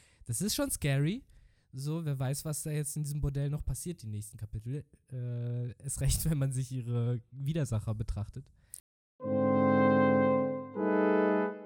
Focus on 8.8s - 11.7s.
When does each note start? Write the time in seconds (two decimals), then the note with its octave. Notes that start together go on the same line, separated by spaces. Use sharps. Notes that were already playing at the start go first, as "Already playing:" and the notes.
9.22 G#2 D3 C4 C5
10.76 G3 A3 D#4 G#4 A4 B4